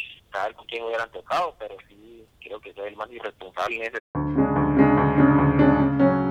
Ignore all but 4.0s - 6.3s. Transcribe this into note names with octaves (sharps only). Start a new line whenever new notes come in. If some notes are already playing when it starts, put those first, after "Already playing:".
D2
C#3 G#3 D4
D2
C#3 G#3 D4
D2
C#3 G#3 D4
D2
C#3 G#3 D4
C#3
F#3 C#4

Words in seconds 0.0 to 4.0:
saber con quién hubieran tocado, pero sí creo que soy el más irresponsable en ese